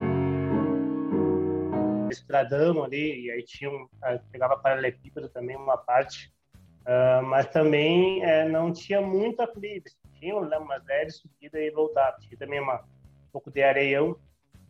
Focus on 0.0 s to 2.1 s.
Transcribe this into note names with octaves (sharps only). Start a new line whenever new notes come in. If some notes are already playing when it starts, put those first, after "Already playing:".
Already playing: F#2 C#3 F#3 A3
D#3 A3 C#4
F#2 D#3 F#3
B2 G#3 D#4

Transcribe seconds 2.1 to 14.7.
estradão ali, e aí tinha um, ah, pegava paralelepípedo também, uma parte. Uh, mas também é, não tinha muito aclive, tinha uma leve subida e voltava. Tinha também uma, um pouco de areião,